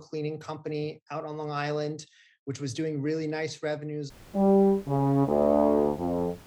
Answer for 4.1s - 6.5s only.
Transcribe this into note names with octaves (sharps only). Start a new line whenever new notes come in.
G3
C#3
D2
F2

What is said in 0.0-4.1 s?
cleaning company out on Long Island, which was doing really nice revenues